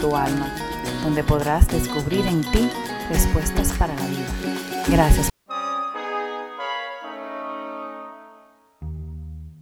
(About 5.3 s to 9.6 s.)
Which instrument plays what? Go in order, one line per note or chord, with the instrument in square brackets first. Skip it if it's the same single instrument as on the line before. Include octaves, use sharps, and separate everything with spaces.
[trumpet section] G3 C4 C#4 D5 D#6
B3 D#4 G#4
A#4 C#5 F5 B5
A3 C#4 D#4
[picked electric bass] D#2